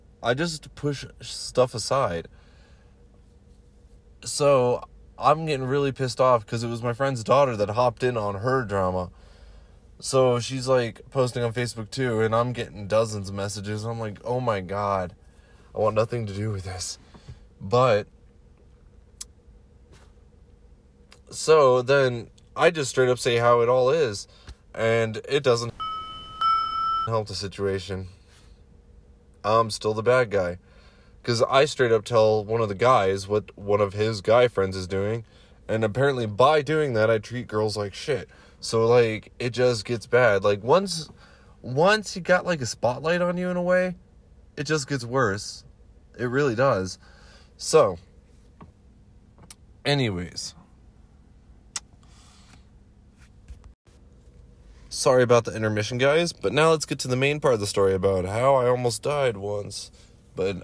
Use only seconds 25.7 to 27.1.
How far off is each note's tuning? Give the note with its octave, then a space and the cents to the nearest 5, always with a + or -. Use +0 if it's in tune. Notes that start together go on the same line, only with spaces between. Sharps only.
E6 -40
E6 +10